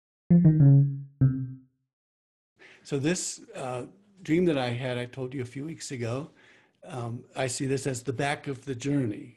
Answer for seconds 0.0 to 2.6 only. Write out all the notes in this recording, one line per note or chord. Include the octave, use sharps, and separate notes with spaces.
F3
D#3
C#3
C3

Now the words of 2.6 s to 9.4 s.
So this uh, dream that I had, I told you a few weeks ago, um, I see this as the back of the journey.